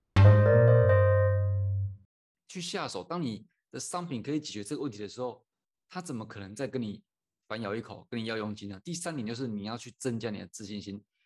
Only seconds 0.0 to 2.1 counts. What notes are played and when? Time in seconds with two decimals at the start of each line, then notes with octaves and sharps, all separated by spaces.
0.16 G2
0.25 G#2 C5 D#5
0.46 A#4 D5
0.53 A#2
0.68 C5 D#5
0.82 G2
0.89 C5 D#5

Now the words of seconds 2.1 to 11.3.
去下手。当你的商品可以解决这个问题的时候，他怎么可能再跟你反咬一口，跟你要佣金呢？第三点就是你要去增加你的自信心，